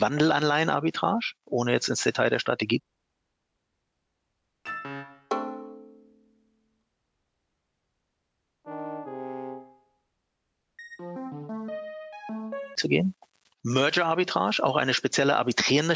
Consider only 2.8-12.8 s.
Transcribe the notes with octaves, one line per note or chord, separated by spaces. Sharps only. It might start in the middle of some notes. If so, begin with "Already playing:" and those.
E6 A6 E7
C#3
A3 C4 D4
D#3 D4
C3 G#4
A#6
F3
C4
D3
A3
D#5
G#5
A3
C#5